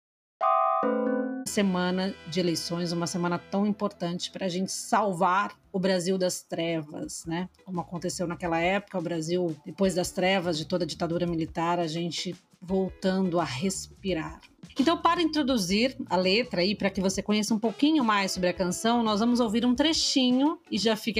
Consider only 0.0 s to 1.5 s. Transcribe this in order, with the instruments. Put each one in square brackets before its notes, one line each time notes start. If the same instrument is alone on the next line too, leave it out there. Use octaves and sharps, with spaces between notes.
[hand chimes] E5 F#5 G5 C6 D6 D#6
A3 C#4 B4 C5
C4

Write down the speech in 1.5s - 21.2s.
semana de eleições, uma semana tão importante para a gente salvar o Brasil das trevas, né? Como aconteceu naquela época, o Brasil, depois das trevas de toda a ditadura militar, a gente voltando a respirar. Então, para introduzir a letra aí, para que você conheça um pouquinho mais sobre a canção, nós vamos ouvir um trechinho e já fica